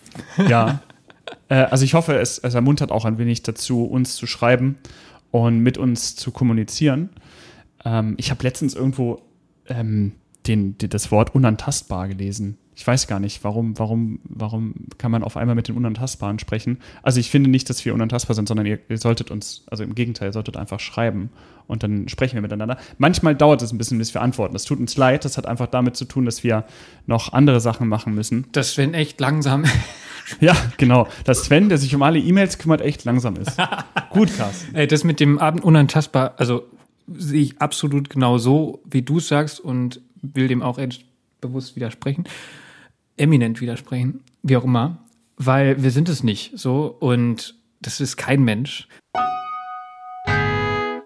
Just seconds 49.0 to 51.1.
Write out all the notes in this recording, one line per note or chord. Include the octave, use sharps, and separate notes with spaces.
F#5 D#6
G1 A2 D3 B3 E4 G#4 G6